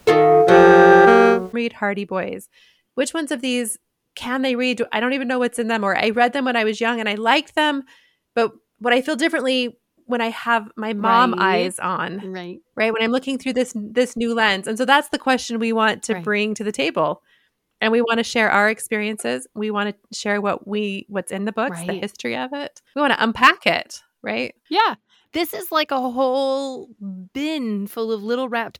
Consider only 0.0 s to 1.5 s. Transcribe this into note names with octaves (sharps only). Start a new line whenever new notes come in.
D#3 F4 A4
F3 F#3 G4
A#3